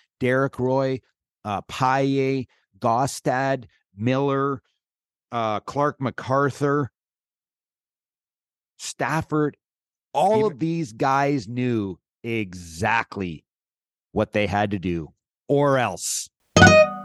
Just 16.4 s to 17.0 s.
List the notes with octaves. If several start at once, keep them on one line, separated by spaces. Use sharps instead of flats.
D#5
F#5
D#5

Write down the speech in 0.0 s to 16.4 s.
Derek Roy, uh, Paille, Gaustad, Miller, uh, Clarke MacArthur, Stafford, all of these guys knew exactly what they had to do, or else.